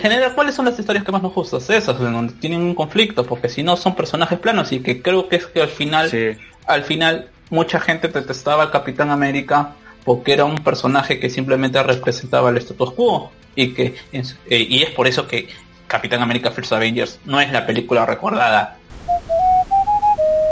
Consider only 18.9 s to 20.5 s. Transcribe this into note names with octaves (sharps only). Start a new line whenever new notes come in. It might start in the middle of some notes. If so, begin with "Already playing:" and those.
F5
E5
F#5
G5
G#5
G#5
D#5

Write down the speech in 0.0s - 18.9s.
general, ¿cuáles son las historias que más nos gustan? Esas, donde tienen un conflicto, porque si no son personajes planos y que creo que es que al final, Sí. al final, mucha gente detestaba al Capitán América porque era un personaje que simplemente representaba el status quo y que en su- eh, y es por eso que Capitán América First Avengers no es la película recordada